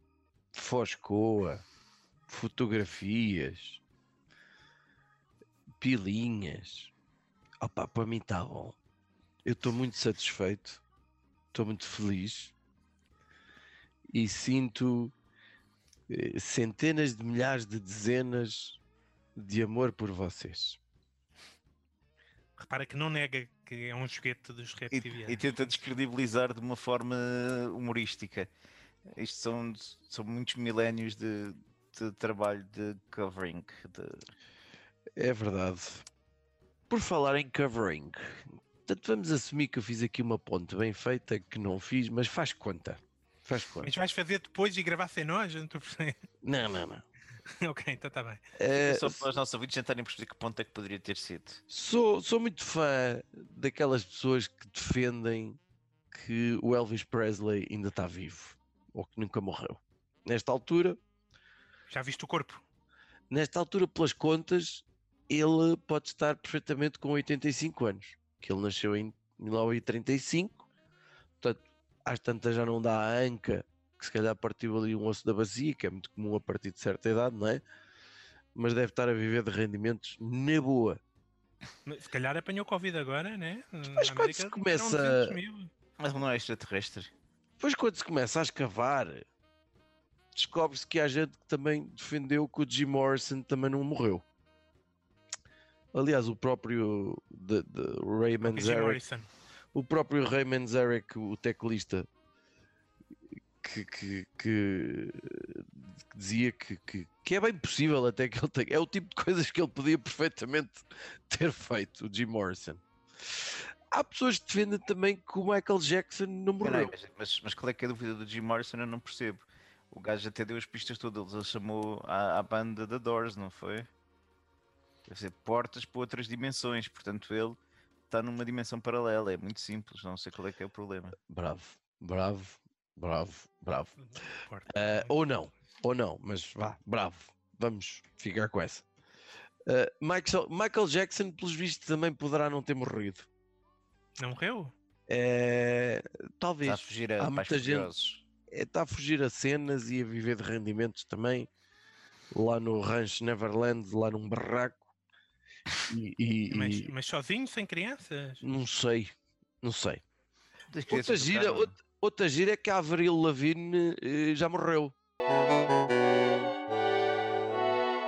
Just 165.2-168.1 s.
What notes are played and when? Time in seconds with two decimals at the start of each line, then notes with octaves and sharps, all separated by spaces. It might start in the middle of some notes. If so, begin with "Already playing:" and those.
Already playing: B3 F#4 B4 E5 A5
165.29 C#3
165.48 D3
165.69 C#3
165.89 B2 D4 G4 C#5 F#5
166.70 A2 G4 D5 F#5
167.50 B3 F#4 A4 E5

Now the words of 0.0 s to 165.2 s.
Foscoa, fotografias, pilinhas, opá, para mim está bom. Eu estou muito satisfeito, estou muito feliz e sinto eh, centenas de milhares de dezenas de amor por vocês. Repara que não nega que é um joguete dos E, reptilianos. e tenta descredibilizar de uma forma humorística. Isto são, são muitos milénios de, de trabalho de covering. de- É verdade. Por falar em covering, portanto, vamos assumir que eu fiz aqui uma ponte bem feita que não fiz, mas faz conta. Faz conta. Mas vais fazer depois e gravar sem nós? Não estou. Não, não, não. ok, então está bem. Eh, Só para os nossos ouvintes tentarem perceber que ponto é que poderia ter sido. sou, sou muito fã daquelas pessoas que defendem que o Elvis Presley ainda está vivo ou que nunca morreu. Nesta altura, Já viste o corpo? nesta altura, pelas contas, ele pode estar perfeitamente com 85 anos. Que ele nasceu em 1935, portanto, às tantas já não dá a anca, que se calhar partiu ali um osso da bacia, que é muito comum a partir de certa idade, não é? Mas deve estar a viver de rendimentos na boa. Se calhar apanhou Covid agora, né? Mas quando América se começa- morreram 200 mil. Mas não é extraterrestre. Depois, quando se começa a escavar, descobre-se que há gente que também defendeu que o Jim Morrison também não morreu. Aliás, o próprio de, de Ray Jim Manzarek, Morrison. o próprio Ray Manzarek, o teclista, que, que- que dizia que, que- que é bem possível até que ele tenha. É o tipo de coisas que ele podia perfeitamente ter feito, o Jim Morrison. Há pessoas que defendem também que o Michael Jackson não Peraí, morreu. mas, mas, mas qual é que é a dúvida do Jim Morrison? Eu não percebo. O gajo até deu as pistas todas. Ele chamou à, à banda da Doors, não foi? Deve ser portas para outras dimensões. Portanto, ele está numa dimensão paralela. É muito simples. Não sei qual é que é o problema. Bravo, bravo, bravo, bravo. Eh, ou não, ou não, mas vá, bravo. Vamos ficar com essa. Eh, Michael, Michael Jackson, pelos vistos, também poderá não ter morrido. Não morreu? Eh, talvez. Está a fugir a Há muita gente-. É, Está a fugir a cenas e a viver de rendimentos também. Lá no Rancho Neverland, lá num barraco. E, e- Mas, e- mas sozinho, sem crianças? não sei, não sei. Outra gira, outra, outra gira é que a Avril Lavigne eh, já morreu